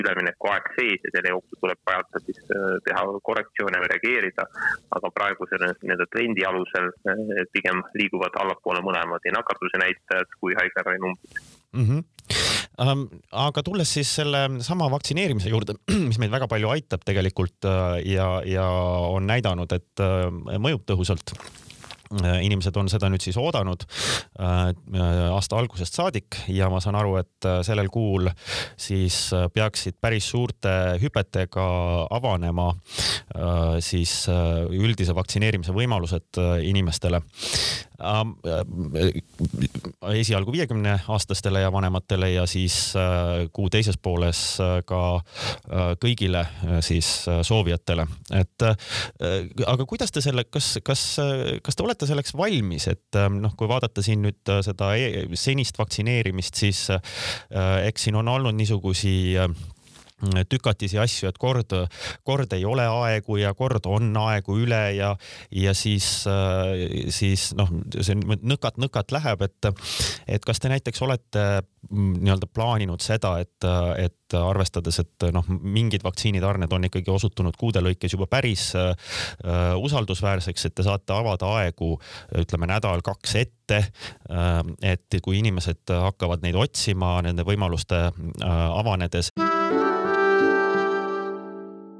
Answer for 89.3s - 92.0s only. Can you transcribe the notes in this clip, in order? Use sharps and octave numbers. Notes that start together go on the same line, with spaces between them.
G3 E4
C#4 E4 F#4 A4
G4
F#4
G3 G4
C#4 E4 A4
G3